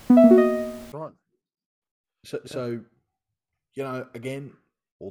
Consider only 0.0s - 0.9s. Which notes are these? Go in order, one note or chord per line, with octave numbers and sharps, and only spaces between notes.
B3
E5
A#3
F#4
D#5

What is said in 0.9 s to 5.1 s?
right. So, yeah. so you know, again, all